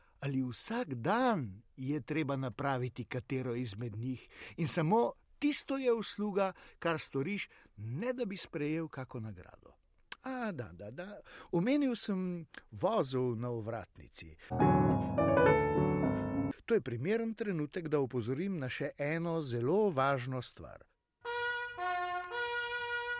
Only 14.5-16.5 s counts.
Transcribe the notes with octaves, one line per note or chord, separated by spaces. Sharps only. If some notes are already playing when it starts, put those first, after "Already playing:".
Already playing: E1 F#5
E2 D3 F#3 G#5
G#1
F#2 C#3 E3 D5
C#5
B4
D2 A4
D3 F#3
G#1
C#3